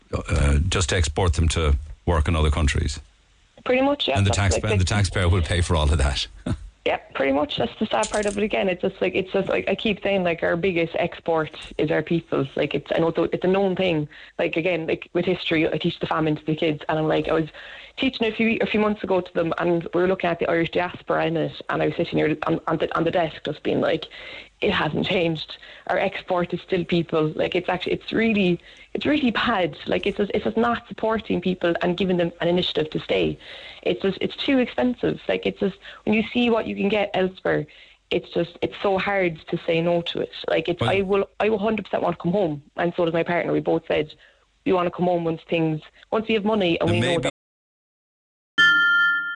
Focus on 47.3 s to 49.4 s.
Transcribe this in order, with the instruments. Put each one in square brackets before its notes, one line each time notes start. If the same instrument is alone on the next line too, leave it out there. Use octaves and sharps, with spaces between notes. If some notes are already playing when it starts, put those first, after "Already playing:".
[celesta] F6 A6 G7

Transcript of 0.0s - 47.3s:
uh, just to export them to work in other countries. Pretty much. Yeah. and the tax like and the taxpayer will pay for all of that. Yeah, pretty much. That's the sad part of it. Again, it's just like it's just like I keep saying, like our biggest export is our people. Like it's I know it's a known thing. Like again, like with history, I teach the famine to the kids, and I'm like I was teaching a few a few months ago to them, and we were looking at the Irish diaspora in it, and I was sitting here on, on the on the desk, just being like, it hasn't changed. Our export is still people. Like it's actually it's really it's really bad. Like it's just, it's just not supporting people and giving them an initiative to stay. It's just it's too expensive. Like it's just when you see what you can get elsewhere, it's just it's so hard to say no to it. Like it's I will I will hundred percent want to come home, and so does my partner. We both said we want to come home once things once we have money and, And we maybe